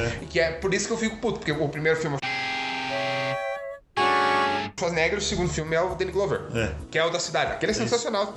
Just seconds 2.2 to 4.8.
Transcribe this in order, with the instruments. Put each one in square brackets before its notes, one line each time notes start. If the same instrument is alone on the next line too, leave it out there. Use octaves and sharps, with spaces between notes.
[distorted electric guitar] C3 G#4 [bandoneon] G5
[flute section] C#5 E5
[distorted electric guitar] G2 A3 [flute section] C#4 D4 F#4 [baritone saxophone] G#4 [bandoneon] C#6